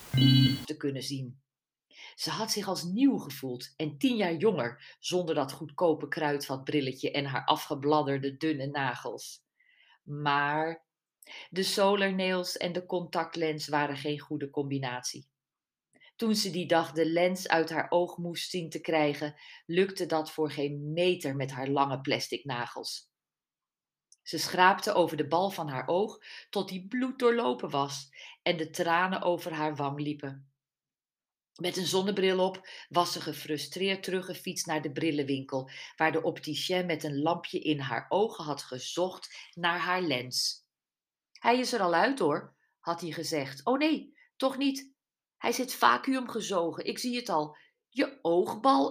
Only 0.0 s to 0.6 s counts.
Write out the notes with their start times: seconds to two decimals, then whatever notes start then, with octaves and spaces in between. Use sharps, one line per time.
0.14 C3
0.18 B3
0.21 C#4